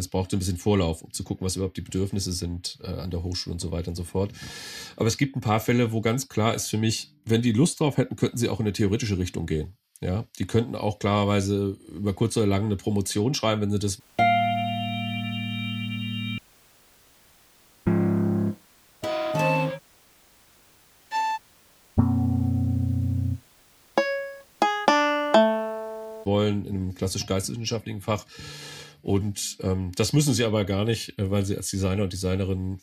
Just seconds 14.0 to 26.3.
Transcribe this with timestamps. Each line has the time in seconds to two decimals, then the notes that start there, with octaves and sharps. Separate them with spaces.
14.19 A2 G3 A#3 F5
17.87 G#2 F3
19.04 E4 F4 D#5 F#5
19.35 D#2 C4 C#4 A5
21.11 A5
21.97 F#2 B2 A#3 C4
23.98 C#5
24.62 G#4
24.88 D4
25.34 A3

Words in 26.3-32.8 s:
wollen, in einem klassisch geisteswissenschaftlichen Fach. Und ähm, das müssen sie aber gar nicht, äh, weil sie als Designer und Designerin,